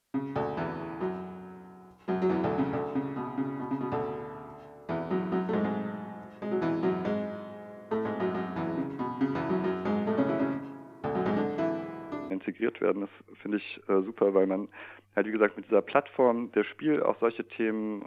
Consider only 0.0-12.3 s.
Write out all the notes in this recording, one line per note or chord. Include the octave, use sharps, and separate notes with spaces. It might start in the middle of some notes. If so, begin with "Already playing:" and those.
C#3
D2 D3
E2 E3
F#2 F#3
F#2 F#3
F#3
E2 E3
D2 D3
C#3
D2 D3
C#3
B2
C#3
B2
C#3
B2
D2 D3
E2 E3
F#2 F#3
F#2 F#3
A3
G#2 G#3
G#2 G#3
G#3
F#3
E2 E3
F#2 F#3
G#2 G#3
A2 A3
G#2 G#3
F#2 F#3
F#2 F#3
E2 E3
C#3
B2
C#3
E2 E3
F#2 F#3
F#2 F#3
G#2 G#3
A2 A3
C#3 C#4
E3 E4
C#3 C#4
D2 D3
F#2 F#3
G#2 G#3
D3 D4
E3 E4
D4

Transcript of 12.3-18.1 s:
integriert werden. Das finde ich äh, super, weil man halt wie gesagt mit dieser Plattform der Spiel auch solche Themen